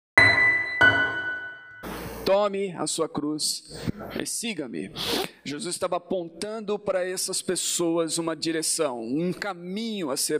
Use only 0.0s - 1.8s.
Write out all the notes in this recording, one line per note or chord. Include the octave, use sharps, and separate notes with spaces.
B6
F#6